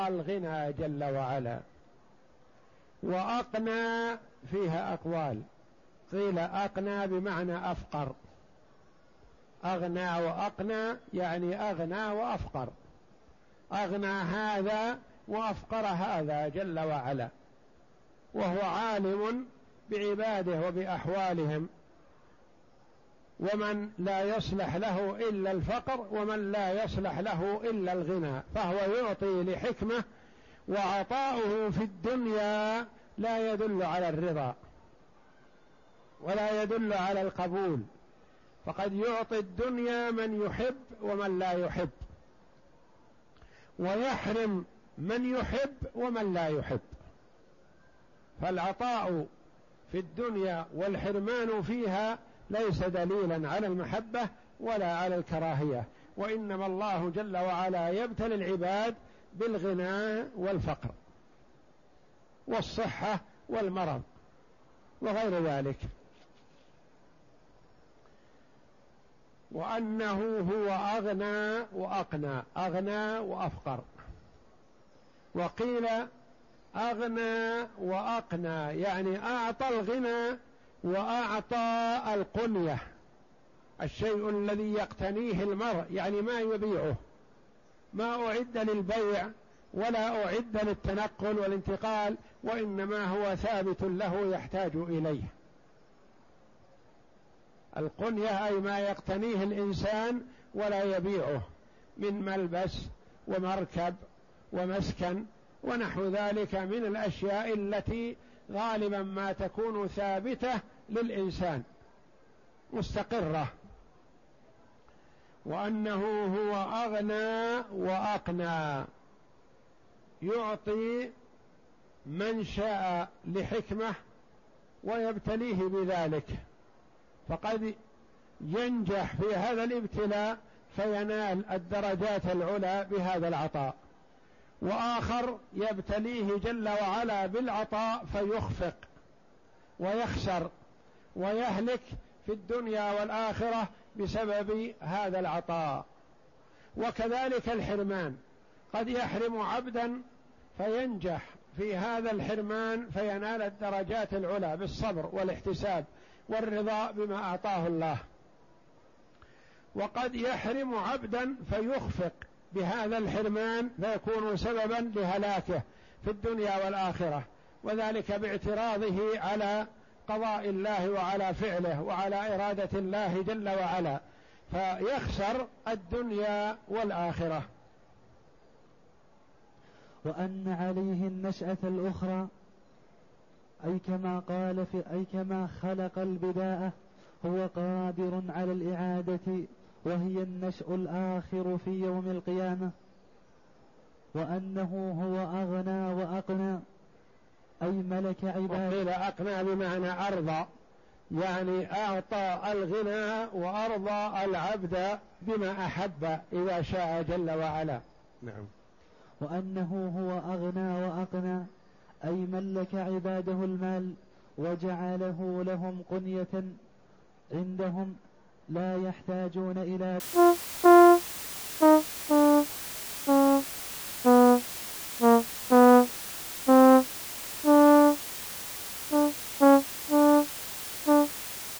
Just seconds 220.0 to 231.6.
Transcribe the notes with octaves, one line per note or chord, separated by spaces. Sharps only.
F4
F4
D#4
D4
C#4
B3
A#3
B3
C4
D4
D4
C#4
D4
D4